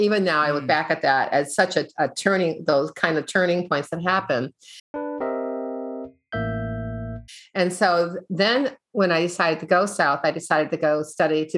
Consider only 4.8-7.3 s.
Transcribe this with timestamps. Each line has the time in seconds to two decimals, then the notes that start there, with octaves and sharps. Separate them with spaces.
4.94 D4 B4
5.20 C4 G4 A#4 D#5 E5
6.32 A1 A2 A#3 E5 G6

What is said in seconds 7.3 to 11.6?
And so then when I decided to go south, I decided to go study to